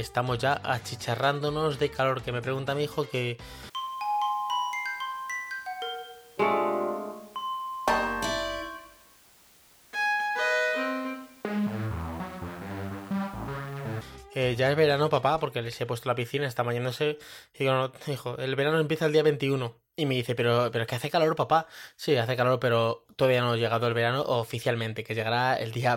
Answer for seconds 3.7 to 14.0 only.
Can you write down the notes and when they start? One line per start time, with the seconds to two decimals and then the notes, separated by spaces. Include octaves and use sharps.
3.75 C6
4.01 G#5
4.22 C6
4.50 B5
4.73 C7
4.86 G6
5.00 C6
5.30 B6
5.51 G6
5.66 F#5
5.82 A#4
6.39 C3 G#3 A3 D4 F4
7.36 C6
7.88 F#1 G3 A#3 D#4 A5 C#6 G6 A6
8.22 E4 D5
9.93 G#5
10.35 B4 D#5
10.77 C4
11.45 G#3
11.66 A2
11.90 E2
12.20 F#3
12.42 F2
12.61 G2
12.91 G2
13.11 G3
13.33 A1
13.48 C#3
13.85 A2